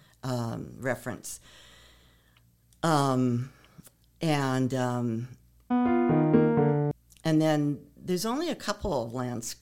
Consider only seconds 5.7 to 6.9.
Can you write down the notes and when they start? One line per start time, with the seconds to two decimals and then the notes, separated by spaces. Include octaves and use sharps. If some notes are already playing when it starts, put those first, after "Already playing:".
Already playing: B3
5.85 F4
6.09 D#3
6.33 A#3
6.57 D3